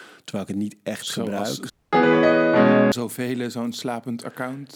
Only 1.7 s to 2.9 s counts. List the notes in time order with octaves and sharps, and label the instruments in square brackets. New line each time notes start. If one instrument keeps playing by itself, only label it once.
[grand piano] E3 B3 G#4
B4
C#5
D#5
B2 G#3 C#4